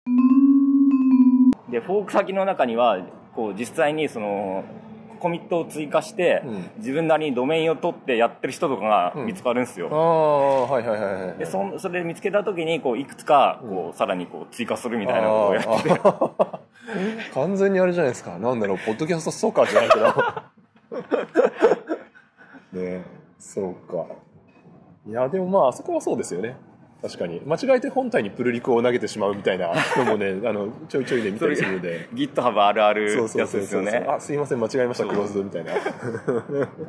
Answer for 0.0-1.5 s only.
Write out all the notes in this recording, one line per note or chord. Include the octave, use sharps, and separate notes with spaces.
B3
C4
C#4
C4
C4
B3
C4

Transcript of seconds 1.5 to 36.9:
で、フォーク先の中には、こう、実際にその、コミットを追加して、うん自分なりにドメインを取ってやってる人とかがうん見つかるんですー、あよ。あ、はいはいはいはい。で、そんそれで見つけた時に、こう、いくつか、こう、さらにこう、追加するみたいなことをやってて、 完全にあれじゃないですか。なんだろう、ポッドキャストストーカーじゃないけど。ねえそうか。いや、でもまあ、あそこはそうですよね。確かに。間違えて本体にプルリクを投げてしまうみたいなのもね、 あの、ちょいちょいで見たりするので。GitHub あるあるやつそうそうですよね。あ、すいません、間違えました、クローズドみたいな。